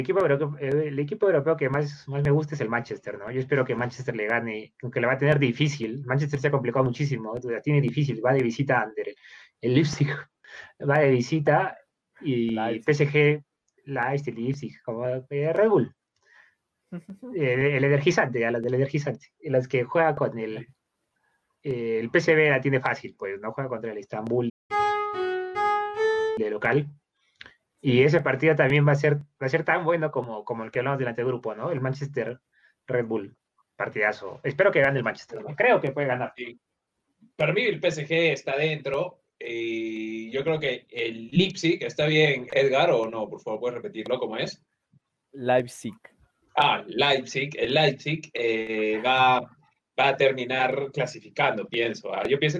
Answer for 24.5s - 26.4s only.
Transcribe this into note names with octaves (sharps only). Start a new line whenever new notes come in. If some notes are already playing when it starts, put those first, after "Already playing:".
G#4
F#4
G#4
A4